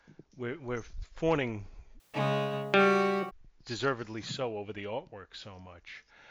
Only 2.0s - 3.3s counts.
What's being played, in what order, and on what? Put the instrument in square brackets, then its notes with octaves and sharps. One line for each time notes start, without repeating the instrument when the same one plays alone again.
[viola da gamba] C#3 G#3
[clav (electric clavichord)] G3 [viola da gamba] F#4 G4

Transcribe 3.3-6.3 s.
deservedly so over the artwork so much,